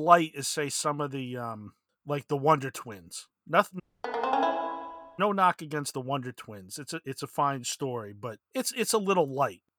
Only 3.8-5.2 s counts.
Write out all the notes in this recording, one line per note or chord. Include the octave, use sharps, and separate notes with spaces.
B3
A#3
C4
C#4
E4